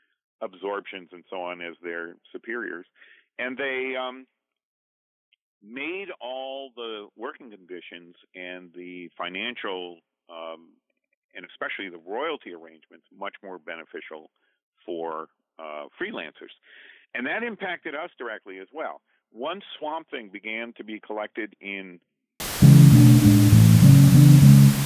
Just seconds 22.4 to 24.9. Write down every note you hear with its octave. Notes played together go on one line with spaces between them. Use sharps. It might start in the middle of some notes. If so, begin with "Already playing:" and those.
C#3 E3 G#3
B2 A3 D4
A2 G#3 D4
A2 E3 A3
C#3 F#3 A3 C#4
C#3 E3 B3 D4
C#3 G#3 C#4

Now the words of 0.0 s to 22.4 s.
absorptions and so on as their superiors, and they um, made all the working conditions and the financial um, and especially the royalty arrangements much more beneficial for uh, freelancers. And that impacted us directly as well. Once Swamp Thing began to be collected in